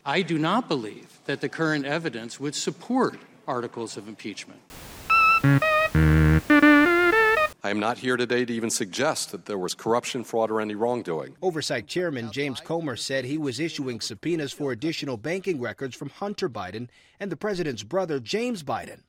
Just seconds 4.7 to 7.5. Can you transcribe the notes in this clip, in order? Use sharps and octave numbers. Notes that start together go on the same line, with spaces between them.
E6
C#3
D#5
D#2
D4
D4
F4
A4
D#5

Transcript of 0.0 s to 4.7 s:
I do not believe that the current evidence would support articles of impeachment.